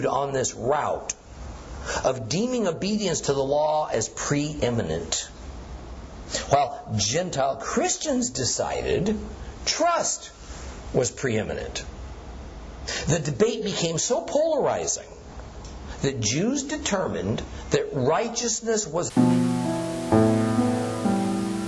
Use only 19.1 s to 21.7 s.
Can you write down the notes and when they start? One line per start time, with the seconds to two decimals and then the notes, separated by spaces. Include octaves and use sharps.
19.17 B2 F3
19.65 E4
20.11 A2 E4
20.58 B3
21.05 G3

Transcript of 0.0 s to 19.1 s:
on this route of deeming obedience to the law as preeminent. While Gentile Christians decided trust was preeminent. The debate became so polarizing that Jews determined that righteousness was